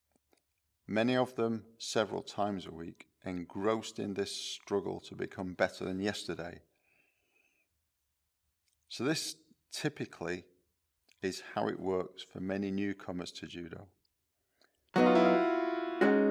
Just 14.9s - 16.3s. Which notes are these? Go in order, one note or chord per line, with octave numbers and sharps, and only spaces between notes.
F#3 B3 D#4 F#4
F4
E4
F4
G#3 C#4 D#4 F#4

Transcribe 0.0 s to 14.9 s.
many of them several times a week, engrossed in this struggle to become better than yesterday. So, this typically is how it works for many newcomers to judo.